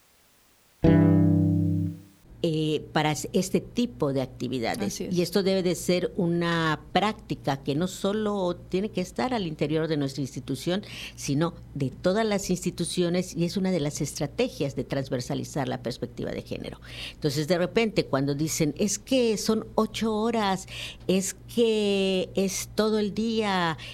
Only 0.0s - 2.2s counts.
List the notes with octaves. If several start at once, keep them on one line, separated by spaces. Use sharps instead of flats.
G2 E3